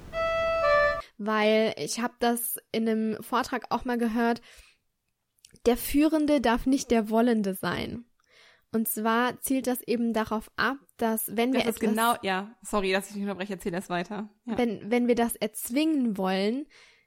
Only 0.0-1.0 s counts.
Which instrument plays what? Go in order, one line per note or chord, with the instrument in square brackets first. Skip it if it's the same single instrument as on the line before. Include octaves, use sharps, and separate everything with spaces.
[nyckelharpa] E5
[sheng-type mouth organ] D5